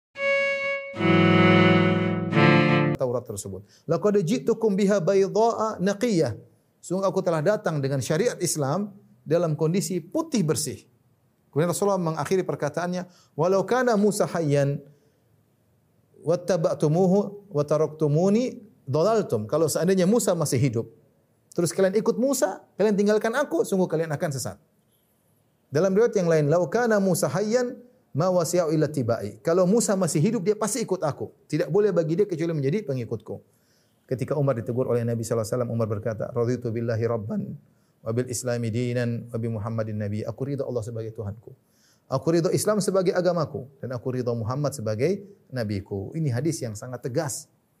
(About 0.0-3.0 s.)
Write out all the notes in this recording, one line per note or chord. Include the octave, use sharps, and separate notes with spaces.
C#5
G#2 E3 F#3
A2 D3 F3